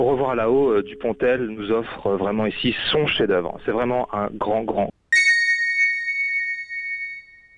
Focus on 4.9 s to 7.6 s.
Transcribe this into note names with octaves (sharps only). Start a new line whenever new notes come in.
A#6 C#7